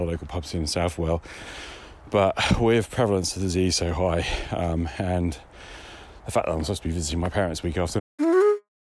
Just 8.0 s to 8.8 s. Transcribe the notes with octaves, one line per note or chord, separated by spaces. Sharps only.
D4
E4
F#4
G#4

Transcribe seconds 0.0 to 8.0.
the local pubs in Southwell. But with prevalence of disease so high, um, and the fact that I'm supposed to be visiting my parents week after